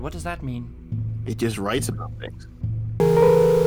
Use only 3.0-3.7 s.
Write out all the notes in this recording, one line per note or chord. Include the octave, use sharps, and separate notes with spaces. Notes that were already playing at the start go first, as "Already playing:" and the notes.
Already playing: C#3 E3 G#4 A#4
A#4
A4 B4